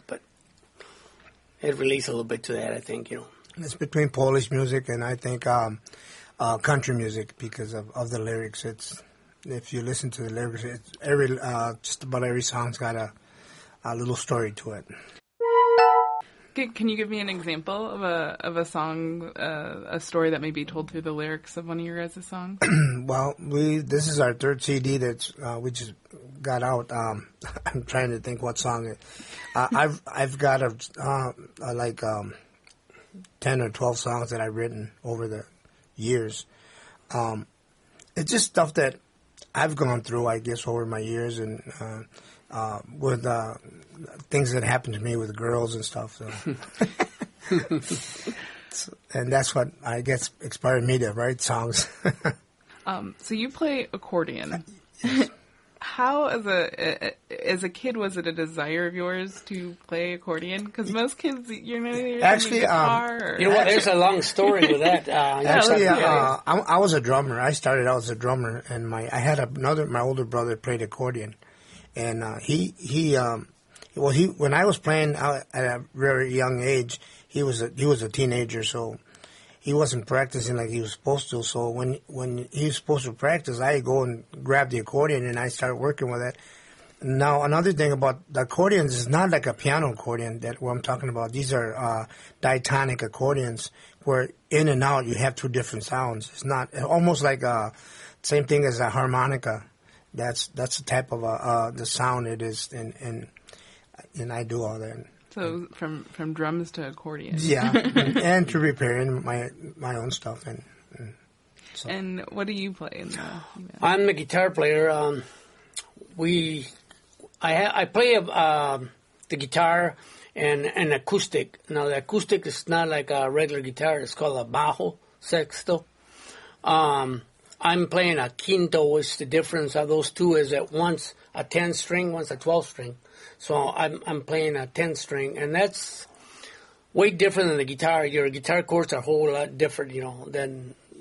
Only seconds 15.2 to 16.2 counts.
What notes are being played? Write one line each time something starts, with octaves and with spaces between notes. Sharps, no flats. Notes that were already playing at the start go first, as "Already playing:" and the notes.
A#4 B5
F#5 A5 E6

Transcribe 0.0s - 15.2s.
But it relates a little bit to that, I think. You know. It's between Polish music and I think um, uh, country music because of, of the lyrics. It's if you listen to the lyrics, it's every uh, just about every song's got a, a little story to it.